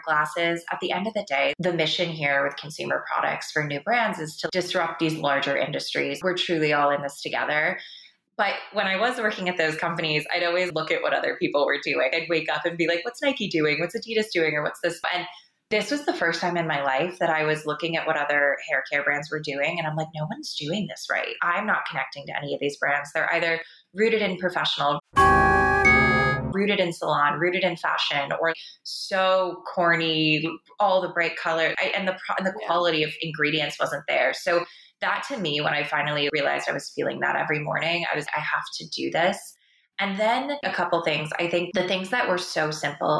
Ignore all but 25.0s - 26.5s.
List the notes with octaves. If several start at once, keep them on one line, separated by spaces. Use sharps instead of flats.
G#1 E2 C3 G4 G#5 C#6
D2 C3 G#4 C#7